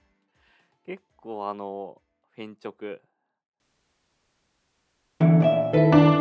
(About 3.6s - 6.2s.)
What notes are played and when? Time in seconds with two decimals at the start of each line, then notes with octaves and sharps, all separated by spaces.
5.21 E2 D3 E3
5.40 A#2 D5 E5
5.73 D#3 E4 A4 B4
5.92 D4